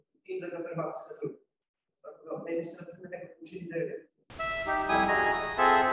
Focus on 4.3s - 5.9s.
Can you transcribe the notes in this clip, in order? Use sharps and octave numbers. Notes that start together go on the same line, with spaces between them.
E5 E6
D#4 G4
F2 G3 E4 G#5 D#6
F#4 G#4 D#5 G#5 A#5
D#6
C4 F4 G#4 A4 E5 A5